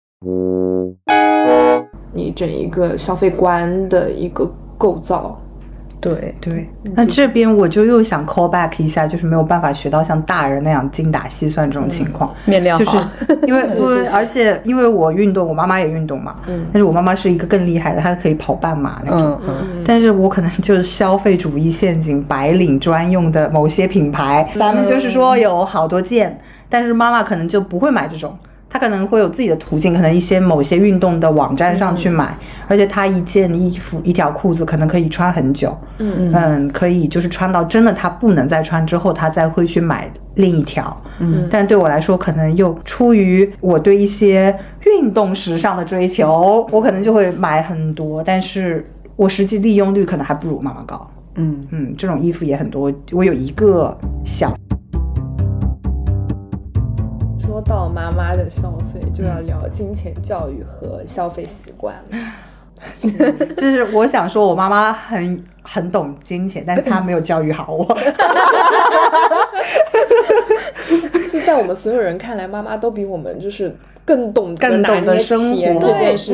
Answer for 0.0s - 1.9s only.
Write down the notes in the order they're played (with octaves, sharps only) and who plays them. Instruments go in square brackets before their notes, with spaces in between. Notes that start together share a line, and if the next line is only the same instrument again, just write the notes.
[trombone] F#2
[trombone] D#4 [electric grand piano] G#4 F#5 G#5
[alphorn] B2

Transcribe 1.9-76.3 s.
你整一个消费观的一个构造？对对，那这边我就又想 call back 一下，就是没有办法学到像大人那样精打细算这种情况。面料就是好因为而且因为我运动，我妈妈也运动嘛，嗯。但是我妈妈是一个更厉害的，她可以跑半马那种。嗯嗯，但是我可能就是消费主义陷阱，白领专用的某些品牌，咱们就是说有好多件，但是妈妈可能就不会买这种，她可能会有自己的途径，可能一些某些运动的网站上去买，而且他一件衣服、一条裤子可能可以穿很久，嗯。嗯，可以就是穿到真的他不能再穿之后，他再会去买另一条，嗯，但对我来说，可能又出于我对一些运动时尚的追求，我可能就会买很多，但是我实际利用率可能还不如妈妈高。嗯。嗯，这种衣服也很多，我有一个小，说到妈妈的消费，就要聊金钱教育和消费习惯了。就是我想说，我妈妈很很懂金钱，但是她没有教育好我。是在我们所有人看来，妈妈都比我们就是更懂更懂得捏生钱活这件事情。